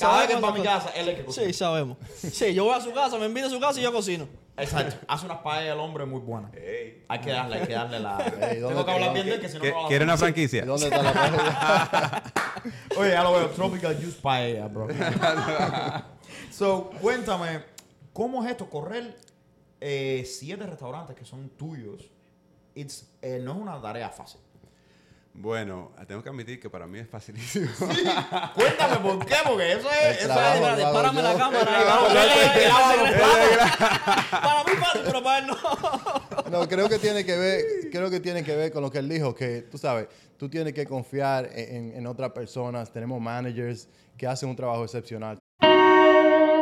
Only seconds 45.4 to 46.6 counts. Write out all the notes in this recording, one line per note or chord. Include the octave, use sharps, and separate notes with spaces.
D#4 F#4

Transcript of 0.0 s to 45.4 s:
Cada vez que va a mi casa, él es el que cocina. Sí, sabemos. Sí, yo voy a su casa, me invita a su casa y yo cocino. Exacto. Hace unas paellas el hombre muy buenas. Hay que darle, hay que darle la. Ey, ¿dónde Tengo que hablar bien de él, que si no, ¿Qué- no ¿Quiere una ¿Y franquicia? dónde está la paella? Oye, ya lo veo. Tropical Juice Paella, bro. so, cuéntame, ¿cómo es esto? Correr eh, siete restaurantes que son tuyos. It's, eh, no es una tarea fácil. Bueno, tengo que admitir que para mí es facilísimo. Cuéntame por qué, porque eso es. Eso trabajo, es párame la cámara. Vamos. Para mí fácil, pero para él no. No, creo que tiene que ver, creo que tiene que ver con lo que él dijo, que tú sabes, tú tienes que confiar en, en otras personas. Tenemos managers que hacen un trabajo excepcional.